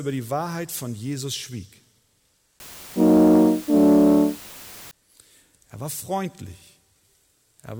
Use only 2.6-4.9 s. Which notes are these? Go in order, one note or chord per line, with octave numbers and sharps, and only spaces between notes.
F#3 A#3 D#4
F#3 A3 D4